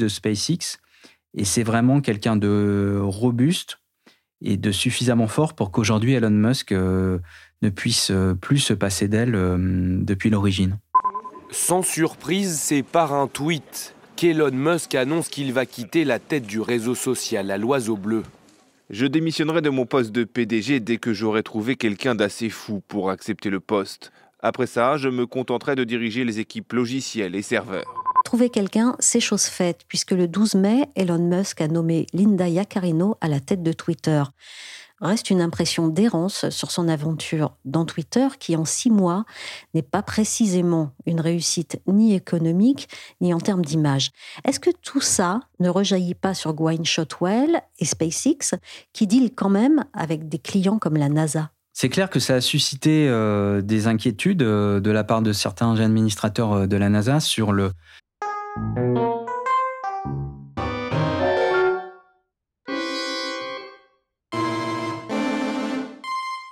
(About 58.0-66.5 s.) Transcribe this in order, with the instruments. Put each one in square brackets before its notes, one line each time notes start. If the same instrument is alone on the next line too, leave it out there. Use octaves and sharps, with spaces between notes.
[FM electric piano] G#4
A1
B2
A#3
B4
C5
G4
C#2
[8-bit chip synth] D#2 G#2 [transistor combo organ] B3 D5 [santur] G5 C#6 D#6
[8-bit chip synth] A2 C3 D#3 [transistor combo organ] C4 C#4 D#4 [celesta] A#5
[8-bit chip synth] F#2
[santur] F#3 [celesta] C#5 D#5 F5 [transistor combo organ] G5 A5
[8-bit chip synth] A#4 F#5 [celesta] C5
[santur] F#4 [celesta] D5 F6
[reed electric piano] C#4 E4 [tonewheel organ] G4 C5 C#6 [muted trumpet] B4
[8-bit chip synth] A#2 E4 C6
A3 C4 D4
C6